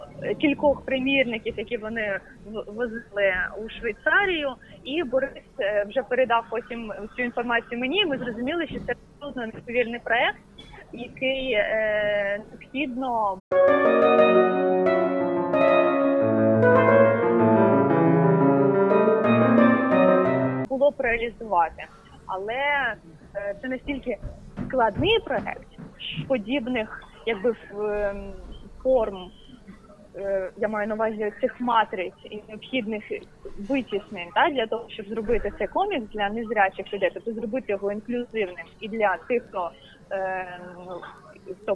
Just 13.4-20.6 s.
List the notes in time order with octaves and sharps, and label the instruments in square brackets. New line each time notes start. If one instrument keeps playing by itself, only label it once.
[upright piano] F#4 [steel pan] C#5
[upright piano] C#4 [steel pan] D5
[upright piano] A#3 [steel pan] D#5
[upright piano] F#4 [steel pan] D#5
[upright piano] F#3 [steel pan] D#5
[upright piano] F#4
C#4
F#3
[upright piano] F4 [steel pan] E5
[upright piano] C#4
F3
F3
[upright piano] C#4 [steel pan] D#5
[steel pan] E5
[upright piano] F4 [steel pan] D#5
[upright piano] C#4
C#4
A2
A2
A2
[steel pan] B4
[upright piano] A2 [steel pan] C5
[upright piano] A#3 [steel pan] C#5
[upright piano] A#3
F3
A2
G3
C#3
E3
C#3
G3
C#3
G3
G3
[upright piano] A3 [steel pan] D#5
[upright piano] A3
[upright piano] A#2 [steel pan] D#5
[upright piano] C4
[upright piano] C4 [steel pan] D5
[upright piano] C4
[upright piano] F#3 [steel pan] D#5
[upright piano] C4
[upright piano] C3 [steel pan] E5
[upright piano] C3